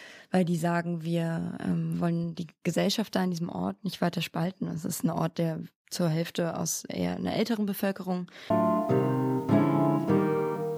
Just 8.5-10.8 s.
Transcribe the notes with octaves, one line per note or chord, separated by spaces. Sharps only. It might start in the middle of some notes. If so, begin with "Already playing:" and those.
Already playing: A2 F#3 A3 D4 F4
C3 D#3 G3
D3 F3 G#3 C#4 E4
D#3 G3 A#3 D#4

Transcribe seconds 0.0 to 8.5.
weil die sagen, wir ähm, wollen die Gesellschaft da in diesem Ort nicht weiter spalten. Es ist ein Ort, der zur Hälfte aus eher einer älteren Bevölkerung